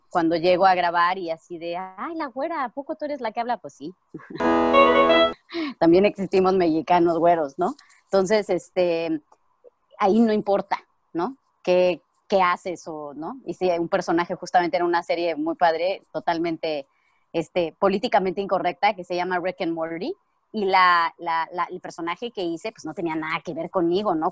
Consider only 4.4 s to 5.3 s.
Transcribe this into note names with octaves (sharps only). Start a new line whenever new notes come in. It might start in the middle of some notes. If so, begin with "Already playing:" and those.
Already playing: E2 E3 G#3
C#5
B4
C#5
E5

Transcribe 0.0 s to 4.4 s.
Cuando llego a grabar y así de, ay, la güera, ¿a poco tú eres la que habla? Pues sí,